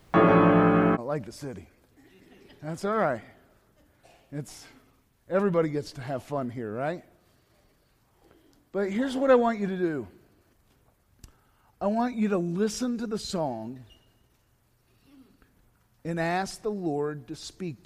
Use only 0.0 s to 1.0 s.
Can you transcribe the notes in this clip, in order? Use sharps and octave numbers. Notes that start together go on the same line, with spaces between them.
A1 A2 F3 A3 D4 C#5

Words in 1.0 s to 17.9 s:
of like the city. That's all right. It's everybody gets to have fun here, right? But here's what I want you to do. I want you to listen to the song and ask the Lord to speak